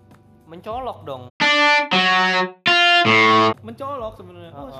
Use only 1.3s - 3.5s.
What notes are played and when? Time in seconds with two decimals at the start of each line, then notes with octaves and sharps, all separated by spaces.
1.41 D4
1.93 F#3
2.67 F4
3.06 A2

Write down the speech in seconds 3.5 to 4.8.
mencolok sebenarnya oh Uh-uh.